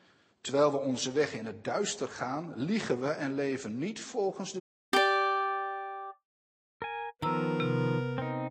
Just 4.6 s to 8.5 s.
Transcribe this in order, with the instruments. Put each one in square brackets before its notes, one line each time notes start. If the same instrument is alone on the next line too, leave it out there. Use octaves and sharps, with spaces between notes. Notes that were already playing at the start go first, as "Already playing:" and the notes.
[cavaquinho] G4 D5
[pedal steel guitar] A#4 G#5
[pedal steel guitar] D#3 F3 [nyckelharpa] B3 A#4 [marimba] A#5 E6
[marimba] C3
[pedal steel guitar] C4 D#4